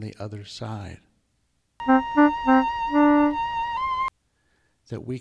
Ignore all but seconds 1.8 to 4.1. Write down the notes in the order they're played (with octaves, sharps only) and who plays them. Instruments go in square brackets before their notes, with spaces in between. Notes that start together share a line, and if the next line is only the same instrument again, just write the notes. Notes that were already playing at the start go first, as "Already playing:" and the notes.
Already playing: [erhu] A#5
[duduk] C4
D4
C4
D4
[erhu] A#5
C6